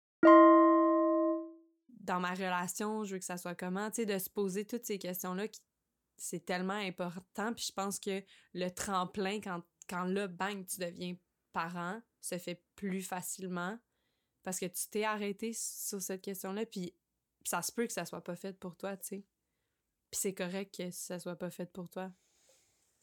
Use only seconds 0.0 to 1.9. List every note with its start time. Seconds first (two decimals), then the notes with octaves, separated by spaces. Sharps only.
0.23 E4 D#5 C6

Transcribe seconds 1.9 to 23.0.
dans ma relation, je veux que ça soit comment, tu sais, de se poser toutes ces questions-là, c'est tellement important. Puis je pense que le tremplin, quand, quand là, bang, tu deviens parent, se fait plus facilement parce que tu t'es arrêté sur cette question-là, puis ça se peut que ça soit pas fait pour toi, tu sais. Puis c'est correct que ça soit pas fait pour toi.